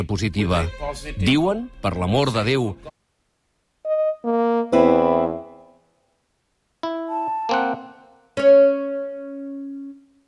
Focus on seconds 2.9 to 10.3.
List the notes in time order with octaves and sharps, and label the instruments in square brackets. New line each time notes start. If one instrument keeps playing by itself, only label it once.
[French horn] D#5
A#3
[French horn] E2 [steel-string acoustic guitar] C4 E4 B4
[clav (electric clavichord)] E4
[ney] A5
[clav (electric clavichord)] A#3 C4 F#5
[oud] C#4 C#5